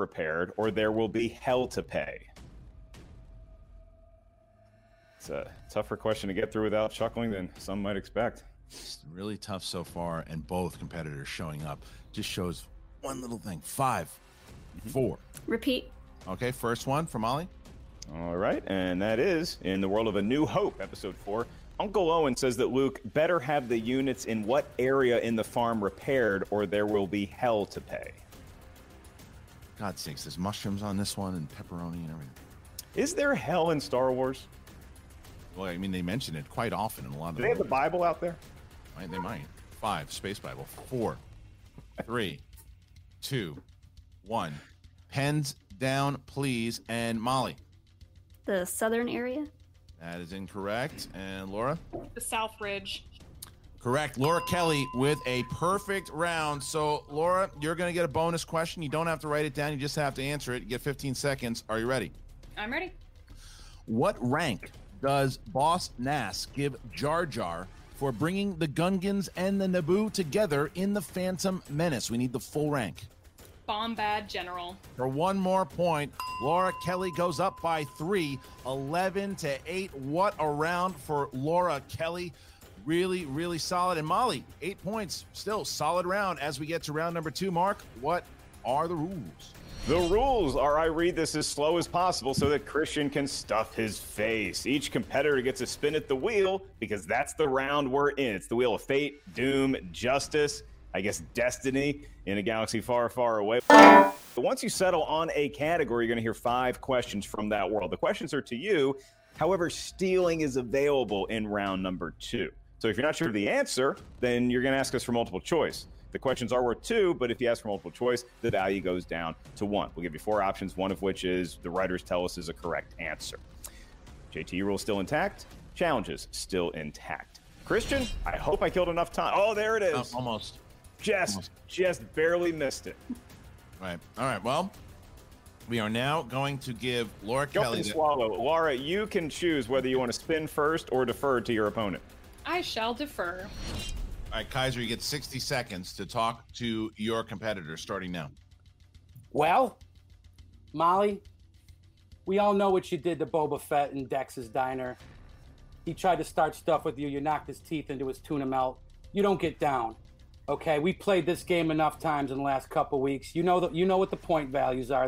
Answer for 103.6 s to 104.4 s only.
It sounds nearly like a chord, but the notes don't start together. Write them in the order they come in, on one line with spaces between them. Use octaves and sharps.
D4 A3 G3 C#3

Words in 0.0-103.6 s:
repaired, or there will be hell to pay. It's a tougher question to get through without chuckling than some might expect. It's really tough so far, and both competitors showing up just shows one little thing. Five, mm-hmm. four. Repeat. Okay, first one for Molly. All right, and that is in the world of A New Hope, episode four. Uncle Owen says that Luke better have the units in what area in the farm repaired, or there will be hell to pay. God sakes, there's mushrooms on this one and pepperoni and everything. Is there hell in Star Wars? Well, I mean, they mention it quite often in a lot of Do they have the Bible out there? Might, they might. Five, Space Bible. Four, three, two, one. Pens down, please. And Molly. The southern area. That is incorrect. And Laura? The South Ridge. Correct. Laura Kelly with a perfect round. So, Laura, you're going to get a bonus question. You don't have to write it down, you just have to answer it. You get 15 seconds. Are you ready? I'm ready. What rank does Boss Nass give Jar Jar for bringing the Gungans and the Naboo together in the Phantom Menace? We need the full rank. Bombad General. For one more point, Laura Kelly goes up by three, 11 to 8. What a round for Laura Kelly. Really, really solid. And Molly, eight points. Still solid round as we get to round number two. Mark, what are the rules? The rules are I read this as slow as possible so that Christian can stuff his face. Each competitor gets a spin at the wheel because that's the round we're in. It's the wheel of fate, doom, justice, I guess destiny in a galaxy far, far away.